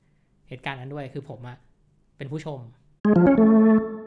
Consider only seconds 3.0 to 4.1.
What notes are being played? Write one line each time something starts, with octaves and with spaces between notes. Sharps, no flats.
G#3
F3
C#4
A3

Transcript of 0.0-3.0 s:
เหตุการณ์นั้นด้วย คือผมอะเป็นผู้ชม